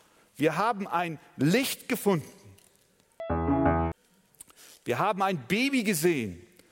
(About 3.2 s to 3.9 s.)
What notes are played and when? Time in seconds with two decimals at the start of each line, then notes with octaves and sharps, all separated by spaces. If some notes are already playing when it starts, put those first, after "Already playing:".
Already playing: E5
3.30 E2
3.47 C#3 E3
3.66 E2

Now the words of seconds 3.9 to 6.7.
Wir haben ein Baby gesehen,